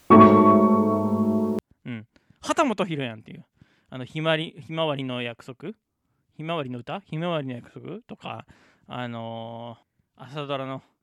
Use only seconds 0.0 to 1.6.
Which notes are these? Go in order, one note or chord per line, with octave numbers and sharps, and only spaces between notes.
G#2 F#3 A3 C#6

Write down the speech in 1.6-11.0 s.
うん。畑基博やんっていう。あのひまりひまわりの約束？ひまわりの歌？ひまわりの約束とか、あのー、朝ドラの、